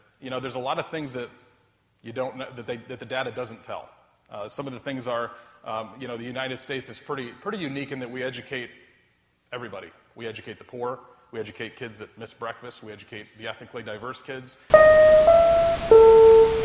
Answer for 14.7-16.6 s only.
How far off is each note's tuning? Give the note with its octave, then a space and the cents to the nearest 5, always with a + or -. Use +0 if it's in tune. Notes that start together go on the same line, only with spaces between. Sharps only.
D#5 -5
E5 +30
A4 +30